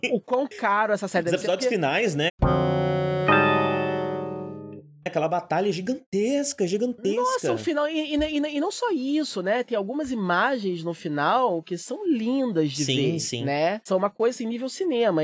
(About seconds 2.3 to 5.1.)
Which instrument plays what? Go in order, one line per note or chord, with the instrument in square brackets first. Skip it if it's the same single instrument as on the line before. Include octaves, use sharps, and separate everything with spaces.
[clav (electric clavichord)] F2 F3 [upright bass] D3 [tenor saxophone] F#3
[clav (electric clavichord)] G#2 G3 [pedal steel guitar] D#5 A5